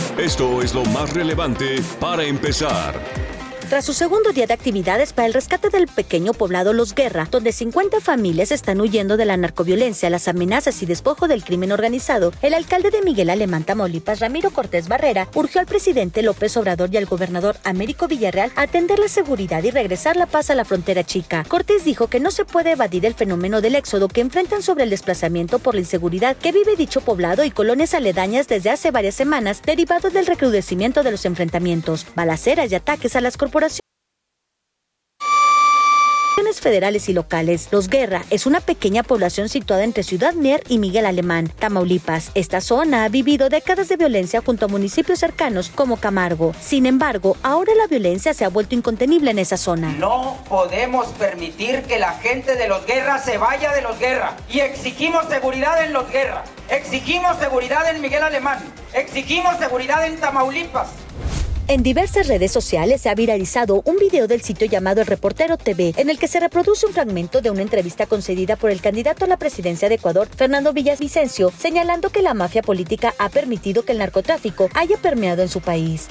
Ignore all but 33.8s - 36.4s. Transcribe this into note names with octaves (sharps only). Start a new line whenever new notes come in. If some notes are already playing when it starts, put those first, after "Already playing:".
D6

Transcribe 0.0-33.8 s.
Esto es lo más relevante para empezar. Tras su segundo día de actividades para el rescate del pequeño poblado Los Guerra, donde 50 familias están huyendo de la narcoviolencia, las amenazas y despojo del crimen organizado, el alcalde de Miguel Alemán, Tamaulipas, Ramiro Cortés Barrera, urgió al presidente López Obrador y al gobernador Américo Villarreal a atender la seguridad y regresar la paz a la frontera chica. Cortés dijo que no se puede evadir el fenómeno del éxodo que enfrentan sobre el desplazamiento por la inseguridad que vive dicho poblado y colonias aledañas desde hace varias semanas, derivado del recrudecimiento de los enfrentamientos, balaceras y ataques a las corporaciones